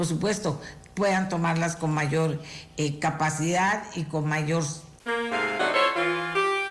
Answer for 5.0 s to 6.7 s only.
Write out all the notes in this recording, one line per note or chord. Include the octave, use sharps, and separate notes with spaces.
A#3
G#2 C3 A3 F5
C3 F#3 A3 D4 D#4 F#5
E4 F4 A4 C5 C#5
E3 F4
G4